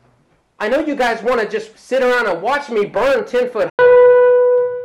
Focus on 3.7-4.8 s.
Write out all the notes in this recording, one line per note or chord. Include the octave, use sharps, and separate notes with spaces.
B4